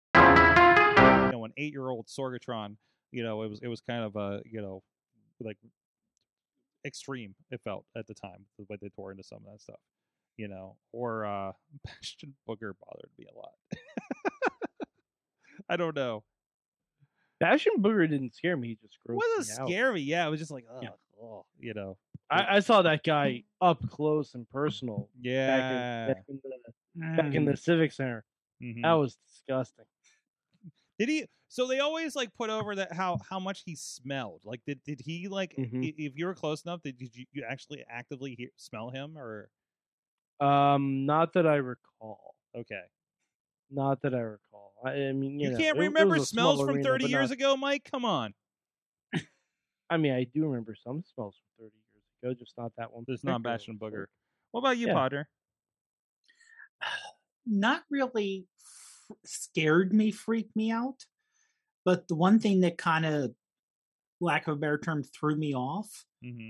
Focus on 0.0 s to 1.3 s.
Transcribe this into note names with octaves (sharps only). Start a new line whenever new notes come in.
E2 C#3 F3 C4 E4
E4
F4
G#4
C2 C3 G3 G4